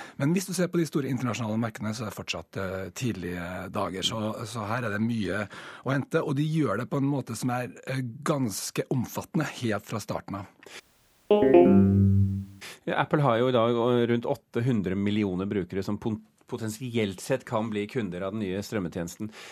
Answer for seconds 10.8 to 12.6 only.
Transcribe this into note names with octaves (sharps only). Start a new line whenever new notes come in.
G#3
C3
F3
G2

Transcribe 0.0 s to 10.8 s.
Men hvis du ser på de store internasjonale markedene, så er det fortsatt eh, tidlige dager. Så, så her er det mye å hente, og de gjør det på en måte som er eh, ganske omfattende helt fra starten av.